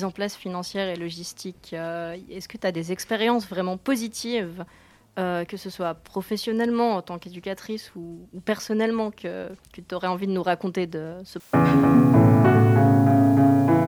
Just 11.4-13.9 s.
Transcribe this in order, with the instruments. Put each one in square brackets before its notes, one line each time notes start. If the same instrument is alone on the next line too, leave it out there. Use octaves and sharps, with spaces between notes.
[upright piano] E2 [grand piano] C#3
[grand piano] C#3
[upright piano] E2
[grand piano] B2
[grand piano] A2 [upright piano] E3
[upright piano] F#4
[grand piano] A2
[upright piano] C#3
C#3
C#3
E3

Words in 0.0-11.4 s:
en place financière et logistique, euh, est-ce que tu as des expériences vraiment positives, euh, que ce soit professionnellement en tant qu'éducatrice ou, personnellement, que, tu aurais envie de nous raconter de ce